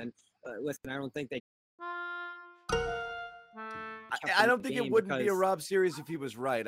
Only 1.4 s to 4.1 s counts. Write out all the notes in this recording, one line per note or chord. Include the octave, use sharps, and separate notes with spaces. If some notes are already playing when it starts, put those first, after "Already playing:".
F4
A#4 F#5 D#6
F5
A3